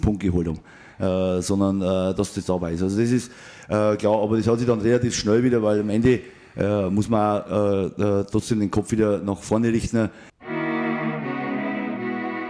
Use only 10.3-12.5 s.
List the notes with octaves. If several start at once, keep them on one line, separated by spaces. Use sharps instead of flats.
D#3 A#3 E4 F#4
C#3 G#3 B3 D#4 F#4
E4
B2 G#3 B3 E4 F#4